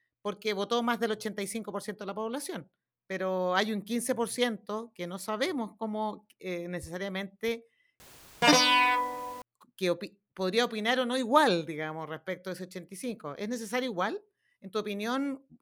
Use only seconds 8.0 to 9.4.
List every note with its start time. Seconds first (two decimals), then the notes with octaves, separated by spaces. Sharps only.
8.42 A#3
8.47 D4
8.53 B3